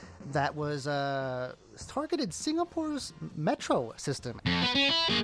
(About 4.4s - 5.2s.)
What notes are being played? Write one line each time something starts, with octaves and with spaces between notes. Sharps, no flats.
F2
B3 B4
C#4
E4
A#3 G#4